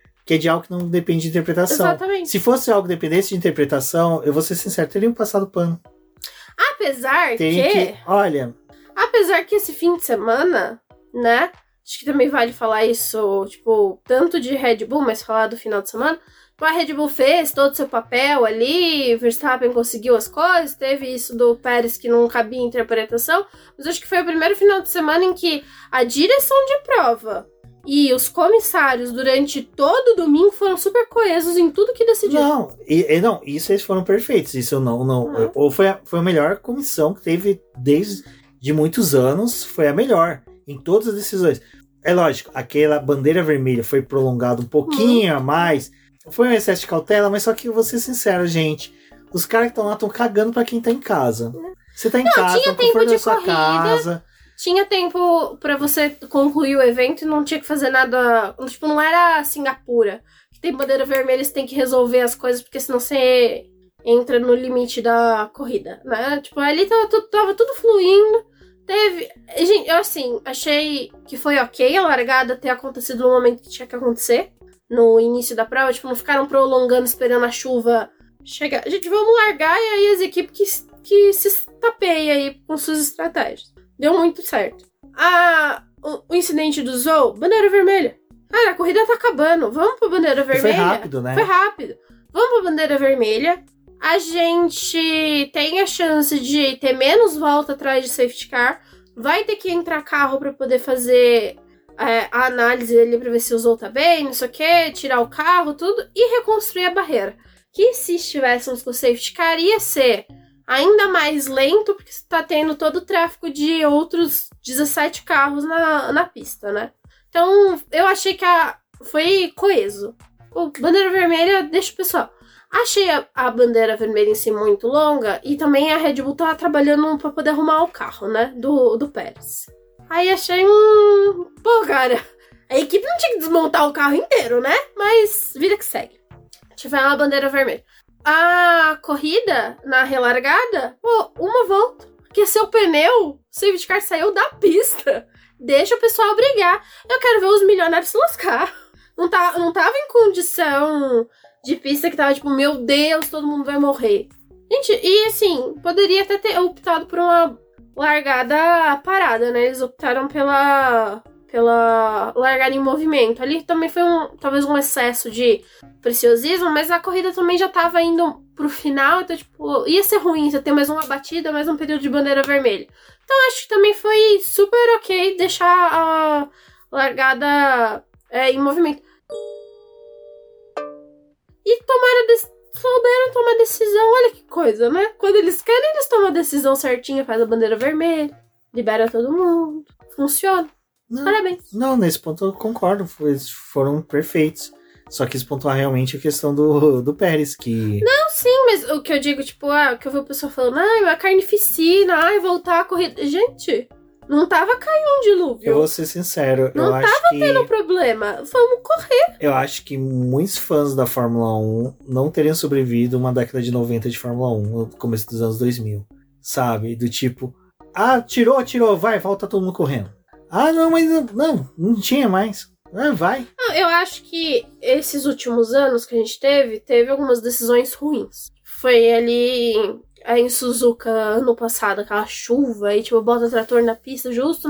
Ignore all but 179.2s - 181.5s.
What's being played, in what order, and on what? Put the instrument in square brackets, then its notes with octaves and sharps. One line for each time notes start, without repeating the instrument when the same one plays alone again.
[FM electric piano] G#4 A#4 D5
[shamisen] D3 C5 D5